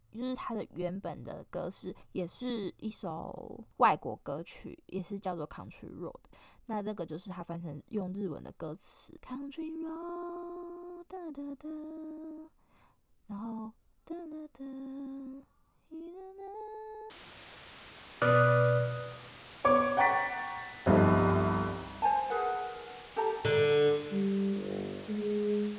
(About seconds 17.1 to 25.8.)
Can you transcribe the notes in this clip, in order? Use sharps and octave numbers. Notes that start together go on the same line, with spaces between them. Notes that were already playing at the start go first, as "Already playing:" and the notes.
B2 B4 D5 D#6 F6 F#6
B3 C#5 D6
F#5 G5 A#5 C#6 A6 B6
G1 C2 F3 D#4 E5
C5 G#5 A5
G#4 A#4 B4 F#5
G4 A4 A5 A#5
D3
G3
G1
G#3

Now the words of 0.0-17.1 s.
就是它的原本的歌式也是一首外国歌曲，也是叫做《Country Road》。那这个就是它翻成用日文的歌词，Country Road，哒哒哒，然后哒哒哒，哒哒哒，